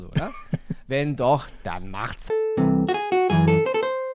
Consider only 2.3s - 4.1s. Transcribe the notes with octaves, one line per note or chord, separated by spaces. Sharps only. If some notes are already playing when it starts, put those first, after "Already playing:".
Already playing: A4
C2 C3 E3
F#4
G#4
F#4
F#2 E3 G#4
A4
C5
A4
C5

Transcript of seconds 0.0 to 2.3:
so, ja? Wenn doch, dann macht's